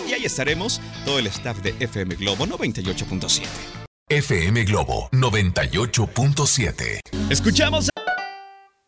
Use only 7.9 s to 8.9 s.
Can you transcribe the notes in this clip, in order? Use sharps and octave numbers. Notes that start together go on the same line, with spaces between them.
A4
F#5
G4